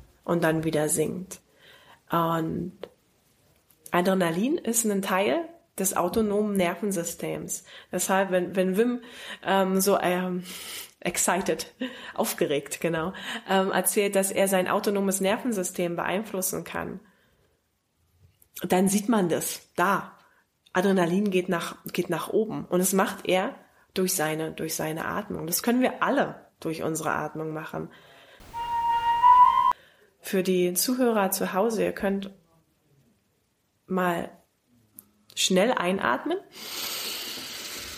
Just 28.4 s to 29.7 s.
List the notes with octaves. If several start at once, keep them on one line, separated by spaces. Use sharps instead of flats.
A#5
A#5
B5
C6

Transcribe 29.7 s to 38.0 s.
Für die Zuhörer zu Hause, ihr könnt mal schnell einatmen